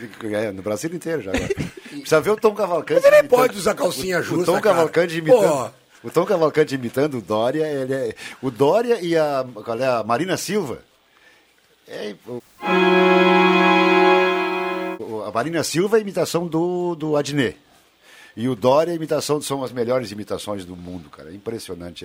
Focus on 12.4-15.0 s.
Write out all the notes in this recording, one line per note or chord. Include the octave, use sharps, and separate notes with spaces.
F#3 E4 F4 G#5 C6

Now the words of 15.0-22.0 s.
a Marina Silva é a imitação do, do Adnet. E o Dória, a imitação são as melhores imitações do mundo, cara. É impressionante.